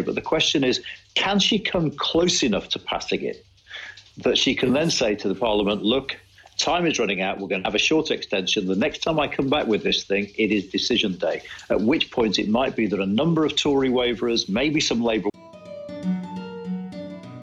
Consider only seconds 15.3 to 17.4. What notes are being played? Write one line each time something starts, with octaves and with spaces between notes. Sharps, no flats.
E4
D#5
D5
D4
F#3
A5
A#4
F#3
D4
E4
B2